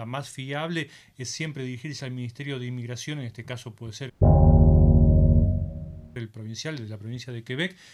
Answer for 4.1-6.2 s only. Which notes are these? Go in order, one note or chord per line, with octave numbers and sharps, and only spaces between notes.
F#1 D#2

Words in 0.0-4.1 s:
la más fiable, es siempre dirigirse al Ministerio de Inmigración, en este caso puede ser